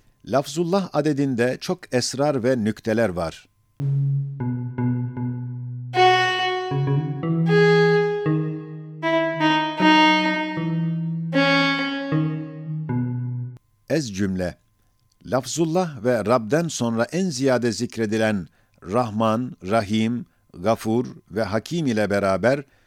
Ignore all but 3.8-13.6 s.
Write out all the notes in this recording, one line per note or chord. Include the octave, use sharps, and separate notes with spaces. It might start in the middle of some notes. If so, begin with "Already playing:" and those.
Already playing: C#3
B2
B2
B2
F#4
C#3
C#3
D#3
E3
G#4
D#3
E4
D#4
F#3 D#4
E3
C#4
D#3
B2